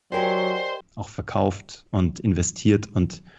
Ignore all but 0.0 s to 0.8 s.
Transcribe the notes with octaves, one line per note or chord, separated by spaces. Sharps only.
F#3 G4 A#4 C5 D5 D#5 G#5